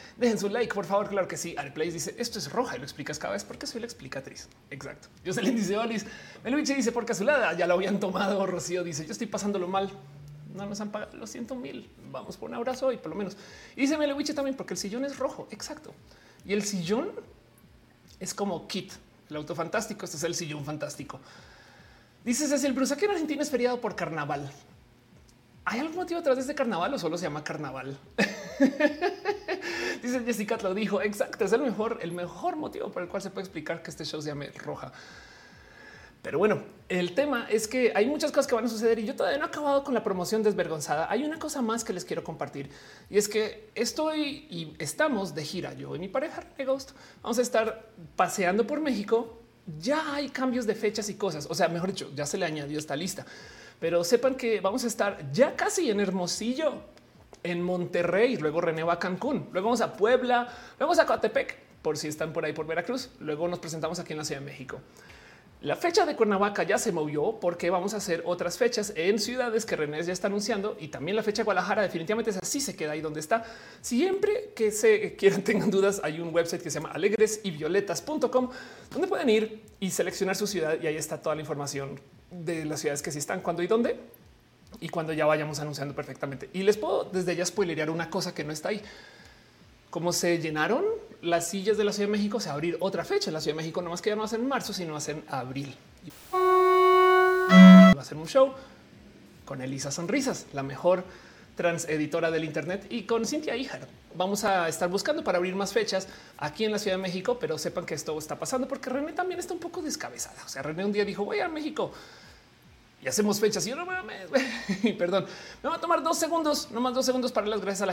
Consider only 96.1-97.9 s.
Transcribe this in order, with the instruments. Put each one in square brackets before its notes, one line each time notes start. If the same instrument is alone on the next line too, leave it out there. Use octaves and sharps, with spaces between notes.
[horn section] F4 F#4 F#5
[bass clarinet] F#3 [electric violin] E5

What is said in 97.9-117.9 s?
va a ser un show con Elisa Sonrisas, la mejor trans editora del Internet y con Cintia Híjar. Vamos a estar buscando para abrir más fechas aquí en la Ciudad de México, pero sepan que esto está pasando porque René también está un poco descabezada. O sea, René un día dijo voy a México y hacemos fechas. Y yo no mames, perdón, me va a tomar dos segundos, no más dos segundos para las gracias a la